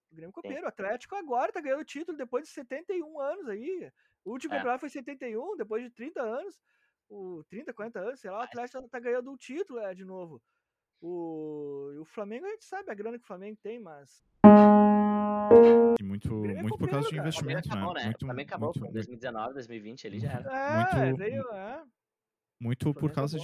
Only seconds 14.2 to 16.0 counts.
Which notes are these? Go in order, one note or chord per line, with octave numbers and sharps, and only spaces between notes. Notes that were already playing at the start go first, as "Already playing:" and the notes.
G#3
A#3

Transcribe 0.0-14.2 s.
O Grêmio é copeiro. O Atlético agora tá ganhando o título depois de 71 anos aí. O último É. campeonato foi 71, depois de 30 anos. O 30, 40 anos, sei lá, o Atlético tá ganhando um título é, de novo. O, e o Flamengo, a gente sabe a grana que o Flamengo tem, mas.